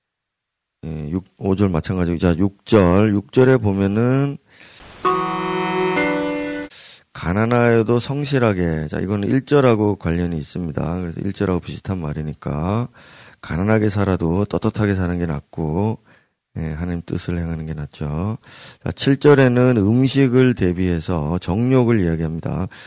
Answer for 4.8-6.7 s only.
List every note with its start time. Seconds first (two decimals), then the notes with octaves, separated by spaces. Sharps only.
5.05 E3 F#3 F#4 C6 C#6 D#6
5.96 D4 B4 C7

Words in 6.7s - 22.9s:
가난하여도 성실하게, 자, 이거는 1절하고 관련이 있습니다. 그래서 1절하고 비슷한 말이니까, 가난하게 살아도 떳떳하게 사는 게 낫고, 예, 하나님 뜻을 행하는 게 낫죠. 자, 7절에는 음식을 대비해서 정욕을 이야기합니다.